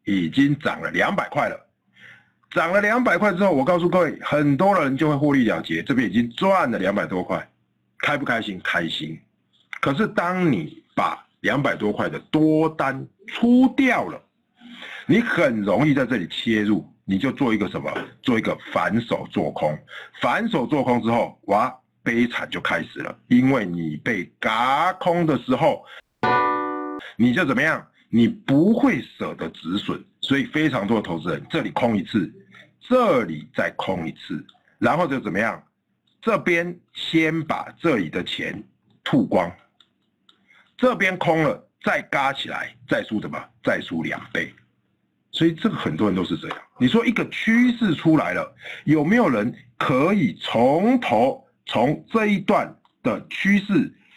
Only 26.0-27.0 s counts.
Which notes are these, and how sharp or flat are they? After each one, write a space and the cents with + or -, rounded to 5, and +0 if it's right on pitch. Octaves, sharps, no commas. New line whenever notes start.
D4 +15 F#4 +0 B4 +0